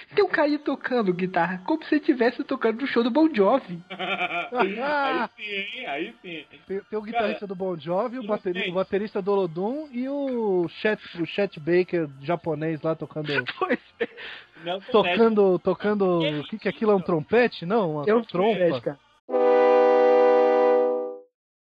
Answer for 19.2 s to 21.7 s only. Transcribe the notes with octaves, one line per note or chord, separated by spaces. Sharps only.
B3 D#4 G4 B4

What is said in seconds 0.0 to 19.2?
tem um cara tocando guitarra como se estivesse tocando no show do Bon Jovi. aí sim, hein? Aí sim. Tem, tem o guitarrista do Bon Jovi, o, bateri- o baterista do Olodum e o Chet, o Chet Baker japonês lá tocando. Pois é, Nelson Ned. Tocando. Tocando. O que, que é aquilo? É um trompete? Não, uma é um trompa. trompete, cara.